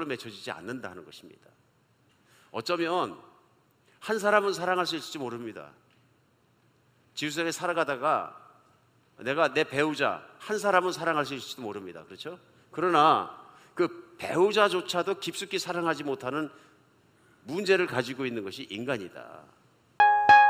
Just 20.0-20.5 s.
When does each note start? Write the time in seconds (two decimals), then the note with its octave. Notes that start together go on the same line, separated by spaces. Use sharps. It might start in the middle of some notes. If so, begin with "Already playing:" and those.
Already playing: G#5
20.29 G#5